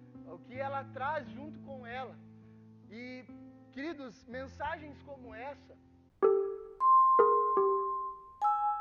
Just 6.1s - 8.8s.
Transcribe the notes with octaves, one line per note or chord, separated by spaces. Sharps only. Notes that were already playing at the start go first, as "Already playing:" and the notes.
G4 A4
C6
G#4 A#4
G4
G#5 E6